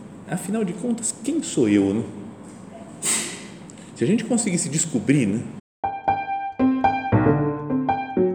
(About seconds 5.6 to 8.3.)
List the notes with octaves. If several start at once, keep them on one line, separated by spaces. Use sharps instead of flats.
G5
G5
C4
G5
B1
D3
C4
G5
F#3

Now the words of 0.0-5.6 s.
afinal de contas, quem sou eu? Né? Se a gente conseguisse descobrir né,